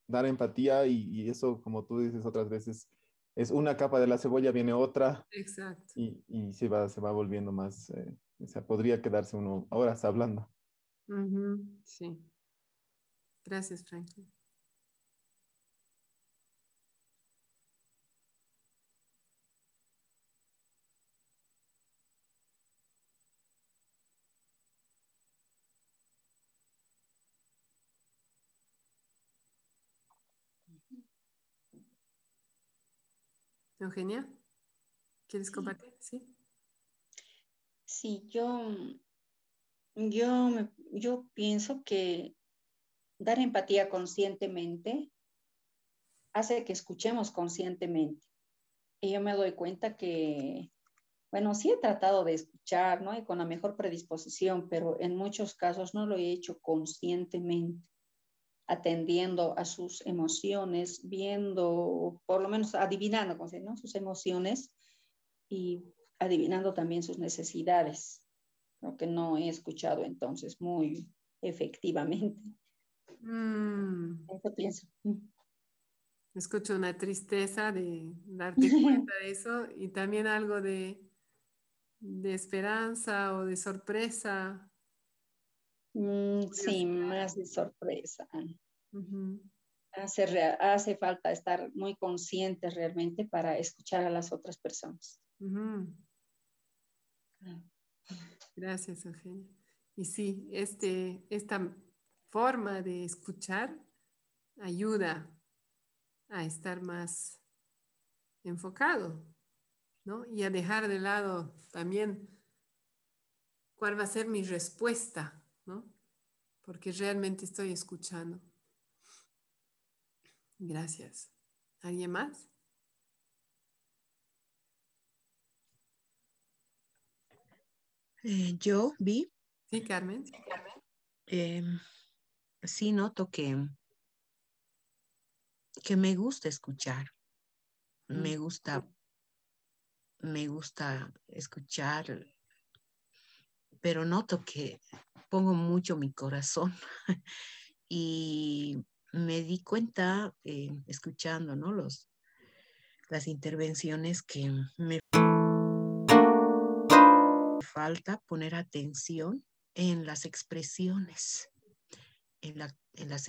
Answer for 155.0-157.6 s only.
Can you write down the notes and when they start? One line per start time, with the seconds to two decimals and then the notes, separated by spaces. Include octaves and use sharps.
155.13 E3 A3
156.08 A3 A#3 D4 F#4
156.90 D4 D#4 F4 B4 C5 D#5